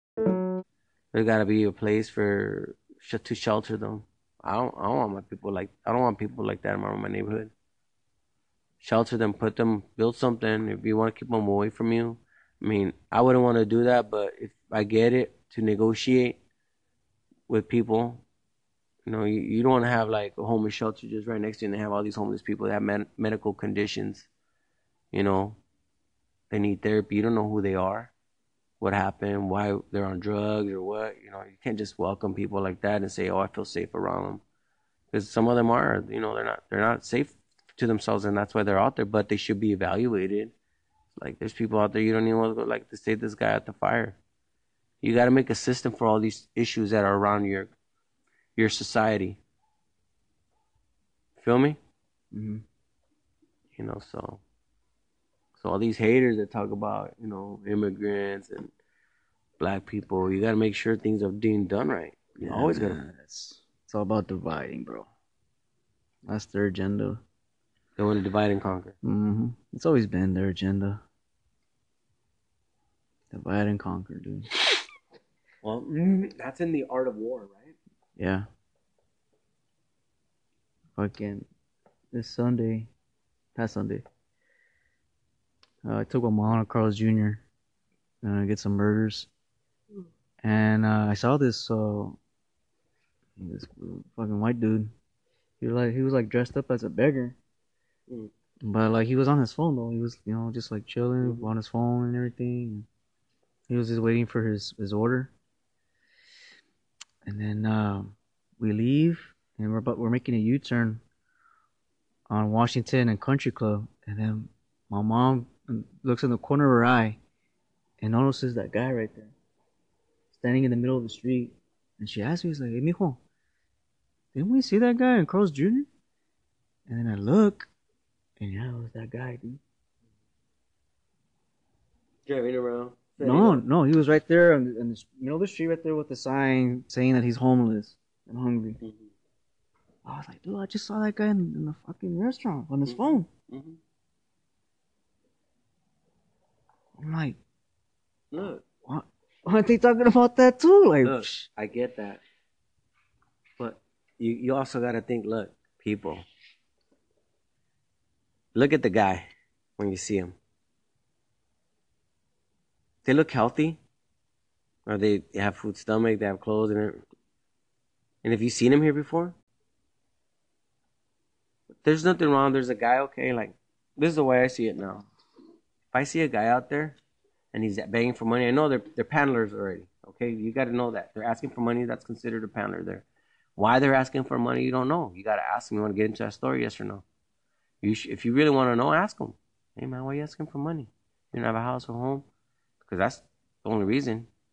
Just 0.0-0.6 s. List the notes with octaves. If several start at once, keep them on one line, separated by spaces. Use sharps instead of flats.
A3
F#3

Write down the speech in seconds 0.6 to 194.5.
There's gotta be a place for to shelter them. I don't I don't want my people like I don't want people like that in my, my neighborhood. Shelter them, put them, build something. If you want to keep them away from you, I mean, I wouldn't want to do that. But if I get it to negotiate with people, you know, you, you don't have like a homeless shelter just right next to you, and they have all these homeless people that have med- medical conditions. You know, they need therapy. You don't know who they are what happened, why they're on drugs or what. You know, you can't just welcome people like that and say, "Oh, I feel safe around them," because some of them are, you know, they're not they're not safe to themselves, and that's why they're out there. But they should be evaluated. Like, there's people out there you don't even want to go like to save this guy at the fire. You got to make a system for all these issues that are around your your society. Feel me? Mm-hmm. You know, so so all these haters that talk about, you know, immigrants and black people, you got to make sure things are being done right. You yeah, always got to. It's, it's all about dividing, bro. That's their agenda. They want to divide and conquer. Mm-hmm. It's always been their agenda. Divide and conquer, dude. Well, mm, that's in the art of war, right? Yeah. Fucking this Sunday, past Sunday, uh, I took my mom to Carl's Jr. Uh, get some burgers, and uh, I saw this uh, this fucking white dude. He was like he was like dressed up as a beggar, mm. but like he was on his phone though. He was you know just like chilling mm-hmm. on his phone and everything. He was just waiting for his his order, and then uh, we leave and we're about, we're making a U turn on Washington and Country Club, and then my mom and looks in the corner of her eye and notices that guy right there standing in the middle of the street. And she asks me, "He's like, hey, mijo, didn't we see that guy in Carl's Jr.? And then I look, and yeah, it was that guy, dude. Driving around. No, no, he was right there in the, in the middle of the street, right there with the sign saying that he's homeless and hungry. Mm-hmm. I was like, dude, I just saw that guy in, in the fucking restaurant on his mm-hmm. phone. Mm-hmm. I'm like, look, what? Aren't they talking about that too? Like, look, I get that, but you you also got to think. Look, people, look at the guy when you see him. They look healthy. or they have food stomach, they have clothes, and it. And have you've seen him here before, there's nothing wrong. There's a guy, okay, like this is the way I see it now. If I see a guy out there and he's begging for money, I know they're they're paddlers already. Okay, you got to know that they're asking for money. That's considered a paddler there. Why they're asking for money, you don't know. You got to ask them. You want to get into that story, yes or no? You sh- if you really want to know, ask them. Hey man, why are you asking for money? You don't have a house or home? Because that's the only reason.